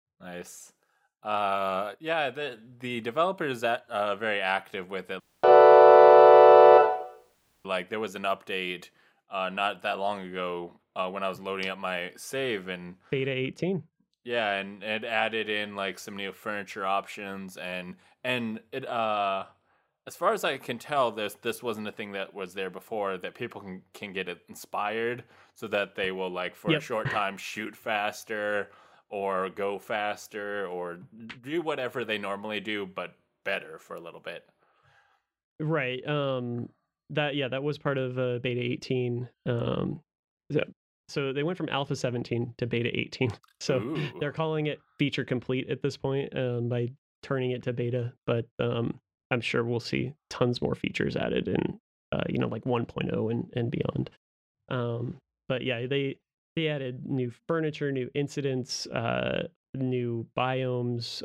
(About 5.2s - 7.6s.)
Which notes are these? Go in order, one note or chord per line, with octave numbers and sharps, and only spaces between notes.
F#4 A4 B4 D5 E5 F#5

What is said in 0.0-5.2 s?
Nice. Uh, yeah, the the developer is uh, very active with it.